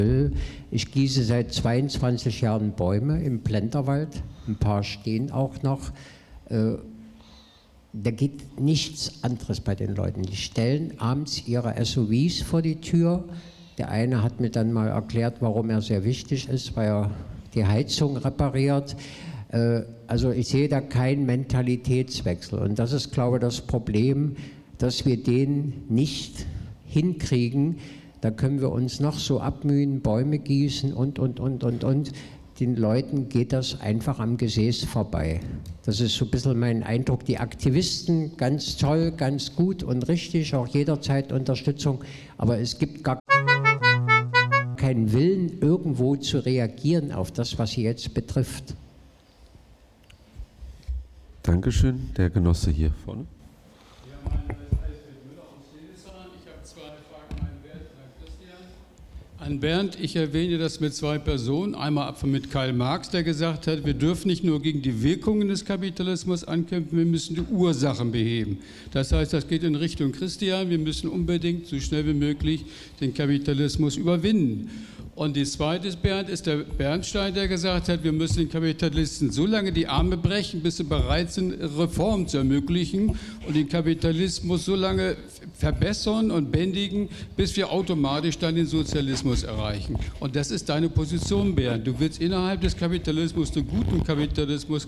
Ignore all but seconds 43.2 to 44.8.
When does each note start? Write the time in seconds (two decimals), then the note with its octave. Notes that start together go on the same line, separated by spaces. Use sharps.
43.30 C#3 C#5
43.47 B4
43.65 A4
43.83 B2 B4
44.09 A4
44.34 B2 B4
44.52 C#5